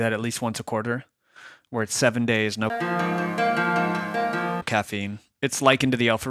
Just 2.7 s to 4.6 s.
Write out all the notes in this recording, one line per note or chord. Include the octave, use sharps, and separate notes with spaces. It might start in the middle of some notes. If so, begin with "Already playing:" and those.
Already playing: A#3
F3
G#2
G#2
A#3
F3
G#2
G#2
A#3
F3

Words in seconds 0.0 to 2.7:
that at least once a quarter, where it's seven days, no